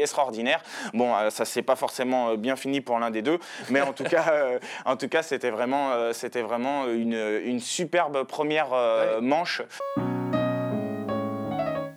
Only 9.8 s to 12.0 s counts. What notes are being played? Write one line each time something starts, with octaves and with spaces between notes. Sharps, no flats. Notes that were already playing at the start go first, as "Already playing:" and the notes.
Already playing: C#5
B2 F#3 C#4
B2 F#3 C#4 D#5
A2 G#3 C#4
A2 G#3 C#4 C#5
D#3 A3 C#4
F#5
E5
D#5
C#5